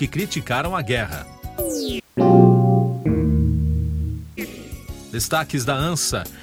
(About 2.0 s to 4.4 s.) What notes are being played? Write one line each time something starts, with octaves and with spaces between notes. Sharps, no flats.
B2 F#3 G#3 C#4 F4 G4
D#2 A2 D#3